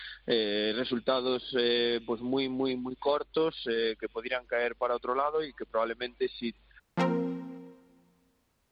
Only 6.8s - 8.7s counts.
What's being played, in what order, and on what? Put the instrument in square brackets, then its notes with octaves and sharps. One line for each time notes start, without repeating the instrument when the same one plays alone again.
[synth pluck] F3 A#3 C4 A#4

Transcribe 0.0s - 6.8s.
eh, resultados eh, pues muy muy muy cortos eh, que podrían caer para otro lado y que probablemente si